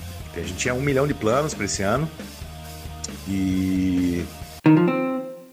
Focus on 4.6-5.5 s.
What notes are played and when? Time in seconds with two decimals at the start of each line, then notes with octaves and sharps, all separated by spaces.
4.66 D#3
4.77 F3
4.88 C4